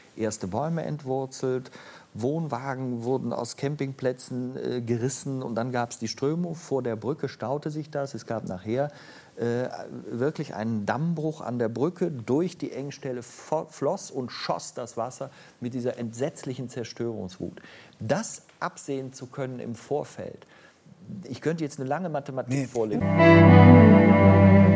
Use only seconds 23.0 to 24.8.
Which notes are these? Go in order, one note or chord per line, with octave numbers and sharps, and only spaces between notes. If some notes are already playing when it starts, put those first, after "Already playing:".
Already playing: G2 E3 G3
E4
B3
A3
G3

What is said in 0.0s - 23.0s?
erste Bäume entwurzelt, Wohnwagen wurden aus Campingplätzen äh, gerissen und dann gab es die Strömung. Vor der Brücke staute sich das. Es gab nachher äh, wirklich einen Dammbruch an der Brücke. Durch die Engstelle floss und schoss das Wasser mit dieser entsetzlichen Zerstörungswut. Das absehen zu können im Vorfeld, ich könnte jetzt eine lange Mathematik nee, vorlesen.